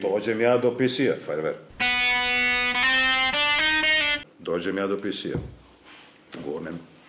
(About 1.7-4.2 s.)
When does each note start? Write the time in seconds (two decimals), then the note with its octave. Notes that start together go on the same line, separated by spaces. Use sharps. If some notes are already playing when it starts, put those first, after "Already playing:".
1.81 B3
2.75 B3
2.83 C4
3.33 D4
3.58 D#4
3.83 D#4
4.00 D4